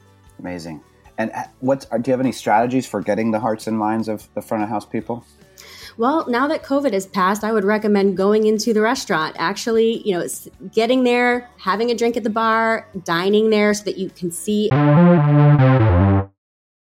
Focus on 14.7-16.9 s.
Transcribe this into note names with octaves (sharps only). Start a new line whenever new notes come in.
C3
D3
F3
D3
C3
A2
F2
G2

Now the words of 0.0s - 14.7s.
Amazing. And uh, what do you have any strategies for getting the hearts and minds of the front of house people? Well, now that COVID has passed, I would recommend going into the restaurant. Actually, you know, getting there, having a drink at the bar, dining there so that you can see